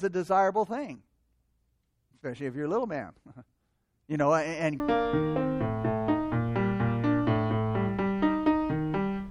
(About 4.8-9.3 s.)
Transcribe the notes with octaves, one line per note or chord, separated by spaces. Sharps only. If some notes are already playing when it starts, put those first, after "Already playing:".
Already playing: D4
A#3
D#3
C4
A2
A2
D#4
A#2
G3
A#2
D4
A2
A2
G3
G3
D#4
D#4
D#3
G3